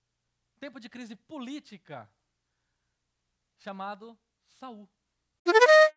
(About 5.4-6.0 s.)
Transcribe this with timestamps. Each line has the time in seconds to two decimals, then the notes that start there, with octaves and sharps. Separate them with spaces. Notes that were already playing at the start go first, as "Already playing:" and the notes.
5.46 F4
5.53 A4
5.60 B4
5.67 D#5